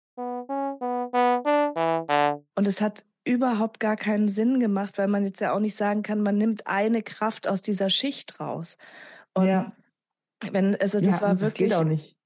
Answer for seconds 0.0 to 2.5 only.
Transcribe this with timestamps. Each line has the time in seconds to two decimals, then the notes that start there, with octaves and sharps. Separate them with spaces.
0.18 B3
0.49 C#4
0.81 B3
1.14 B3
1.46 D4
1.76 E3
2.09 D3